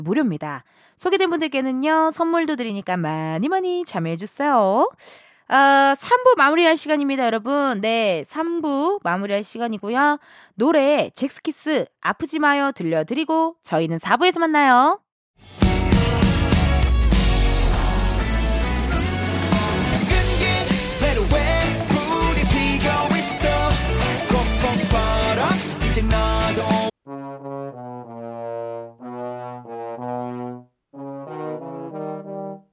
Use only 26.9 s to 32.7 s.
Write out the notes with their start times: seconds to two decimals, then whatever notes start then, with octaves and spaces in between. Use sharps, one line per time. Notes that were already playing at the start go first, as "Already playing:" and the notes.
27.07 C#3
27.39 C#3
27.71 B2
28.04 A#2
29.01 B2
29.65 A#2
29.97 B2
30.94 C#3
31.26 B2 D#3
31.59 C#3 E3
31.91 D#3 G3
32.23 D#3 G3